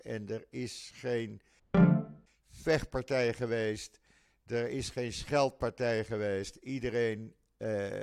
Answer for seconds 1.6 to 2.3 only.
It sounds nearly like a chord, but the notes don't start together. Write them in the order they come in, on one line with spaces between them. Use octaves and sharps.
G3 F3 D3 A3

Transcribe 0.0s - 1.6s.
En er is geen